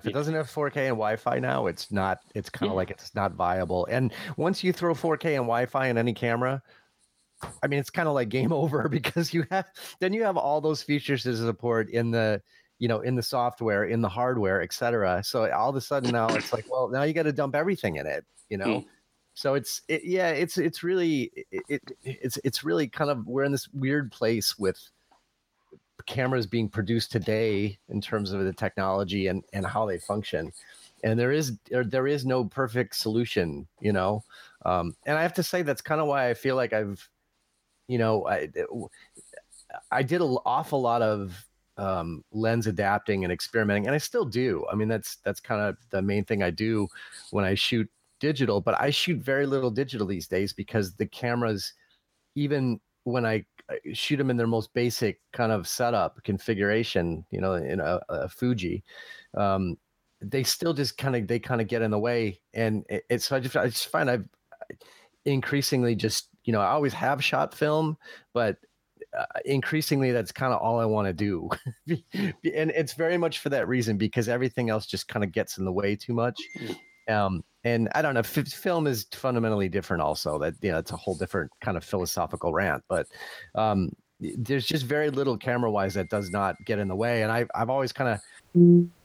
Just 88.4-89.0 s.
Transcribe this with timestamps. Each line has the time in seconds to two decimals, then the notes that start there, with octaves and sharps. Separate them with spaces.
88.55 F3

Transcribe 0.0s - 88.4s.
If it doesn't have 4K and Wi-Fi now, it's not. It's kind of yeah. like it's not viable. And once you throw 4K and Wi-Fi in any camera, I mean, it's kind of like game over because you have then you have all those features to support in the you know in the software, in the hardware, etc. So all of a sudden now it's like, well, now you got to dump everything in it, you know. Mm. So it's it, yeah, it's it's really it, it, it's it's really kind of we're in this weird place with cameras being produced today in terms of the technology and and how they function and there is there, there is no perfect solution you know um, and i have to say that's kind of why i feel like i've you know, I, I did an awful lot of um, lens adapting and experimenting, and I still do. I mean, that's that's kind of the main thing I do when I shoot digital. But I shoot very little digital these days because the cameras, even when I shoot them in their most basic kind of setup configuration, you know, in a, a Fuji, um, they still just kind of they kind of get in the way, and it, it's so I just I just find I've increasingly just you know, I always have shot film, but uh, increasingly that's kind of all I want to do. and it's very much for that reason because everything else just kind of gets in the way too much. Um, and I don't know, f- film is fundamentally different also that, you know, it's a whole different kind of philosophical rant, but, um, there's just very little camera wise that does not get in the way. And I, I've always kind of,